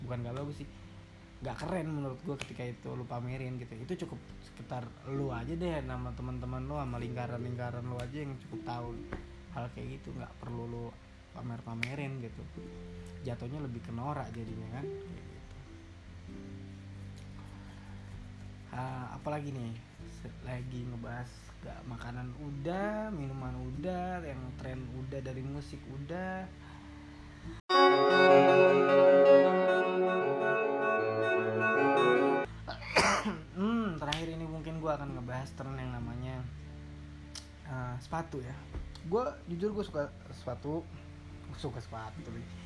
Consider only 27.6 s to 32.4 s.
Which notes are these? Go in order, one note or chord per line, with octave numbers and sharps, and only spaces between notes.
C#4 F#4
C#3
F#3 C#4 F#4
C#3
F#3 C#4 F#4
C#3
F#3 C#4
C#3
F#3 C#4
F#3
A3 F#4
F#3
A3 F#4
C#3
A3 F#4
C#3
A3 F#4
A2
A3 F#4
A2
A3 F#4
C#3
E3 B3 F#4
C#3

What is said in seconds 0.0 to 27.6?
Bukan nggak bagus sih nggak keren menurut gue ketika itu lu pamerin gitu. Itu cukup sekitar lu aja deh nama teman-teman lu sama lingkaran-lingkaran lu aja yang cukup tahu hal kayak gitu. Nggak perlu lu pamer-pamerin gitu. Jatuhnya lebih ke norak jadinya kan. Uh, apalagi nih lagi ngebahas gak makanan udah minuman udah yang tren udah dari musik udah